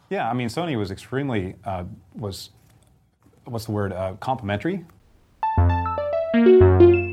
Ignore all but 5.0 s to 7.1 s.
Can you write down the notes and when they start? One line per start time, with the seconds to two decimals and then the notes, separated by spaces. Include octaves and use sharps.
5.43 A5
5.58 F2
5.69 A5
5.86 E6
5.98 D5
6.13 E5
6.34 A#3
6.46 F#4
6.61 F#2
6.80 F4
6.94 E7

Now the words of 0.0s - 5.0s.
Yeah, I mean Sony was extremely uh, was what's the word, uh, complimentary